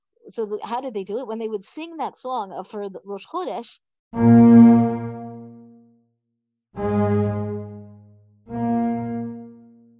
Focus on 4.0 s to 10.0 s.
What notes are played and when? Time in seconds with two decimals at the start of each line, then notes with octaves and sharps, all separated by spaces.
4.15 A#2 A#3
6.75 G#2 G#3
8.49 A#2 A#3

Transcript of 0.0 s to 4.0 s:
So the, how did they do it? When they would sing that song for Rosh Chodesh,